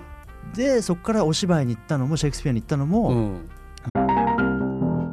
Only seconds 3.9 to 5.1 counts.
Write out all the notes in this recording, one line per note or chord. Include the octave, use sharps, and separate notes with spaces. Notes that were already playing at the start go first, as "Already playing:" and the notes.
C2 F5
A#5
A#3 G#5
A#5
C2 F6
C2
E1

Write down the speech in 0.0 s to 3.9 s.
でそこからお芝居に行ったのもシェイクスピアに行ったのも、うん。